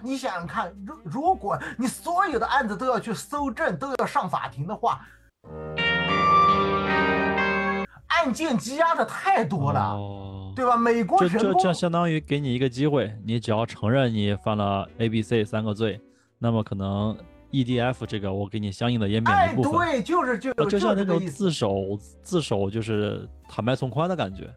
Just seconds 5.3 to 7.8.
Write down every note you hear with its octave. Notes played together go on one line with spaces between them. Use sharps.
D#2
F2 A#4
G2 D6
G3
F#2 D#4 G5
C5 C#5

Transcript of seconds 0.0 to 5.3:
你想想看，如如果你所有的案子都要去搜证，都要上法庭的话，